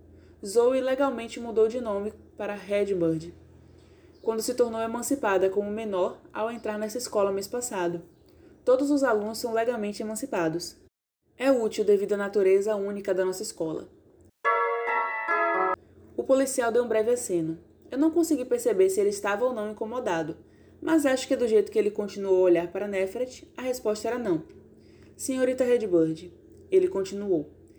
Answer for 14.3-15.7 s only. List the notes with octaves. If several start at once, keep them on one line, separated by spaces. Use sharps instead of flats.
A#4 C#5 E5 F5
E5 A5 A#5
E4 G#4
F#3